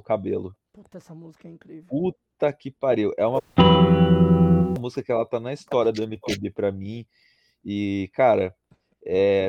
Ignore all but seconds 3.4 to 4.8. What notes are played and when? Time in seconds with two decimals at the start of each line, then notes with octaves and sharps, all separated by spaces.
3.58 F2 E3 F#3 G4 B4 B5